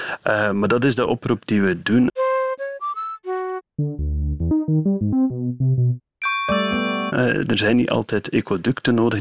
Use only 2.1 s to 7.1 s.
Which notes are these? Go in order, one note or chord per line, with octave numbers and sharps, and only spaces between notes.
C5
C#5
D6
E6
F#4
D3
D2
E2
D#4
D#3
G3
G#2
C4
B2
C3
B2
C#6 G6 D7
G3 A3 D5 E6 G6
A3 B3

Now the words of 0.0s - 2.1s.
Uh, maar dat is de oproep die we doen.